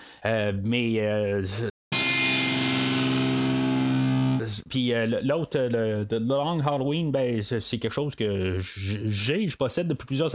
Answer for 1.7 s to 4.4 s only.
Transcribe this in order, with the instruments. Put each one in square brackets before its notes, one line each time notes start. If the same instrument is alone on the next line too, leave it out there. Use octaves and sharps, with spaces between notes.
[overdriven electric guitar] C2 F4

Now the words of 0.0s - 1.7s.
Mais